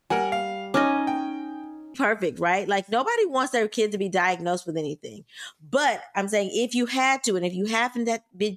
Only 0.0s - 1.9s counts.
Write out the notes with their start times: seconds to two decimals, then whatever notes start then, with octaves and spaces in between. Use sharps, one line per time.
0.10 G3 A#4 F#5 G#5
0.32 F5
0.74 C#4 D#4 D#5 D6 F6
1.07 G5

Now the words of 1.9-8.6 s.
perfect, right? Like nobody wants their kid to be diagnosed with anything. But I'm saying if you had to, and if you haven't been